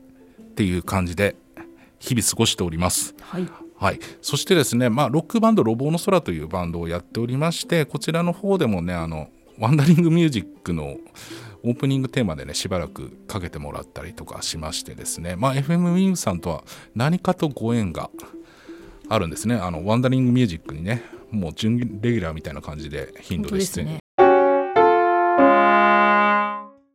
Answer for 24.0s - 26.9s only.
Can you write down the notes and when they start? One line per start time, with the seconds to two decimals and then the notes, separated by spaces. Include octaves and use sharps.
24.18 C#4 F#4 G4
24.76 F4 A4
25.38 G#3 C#4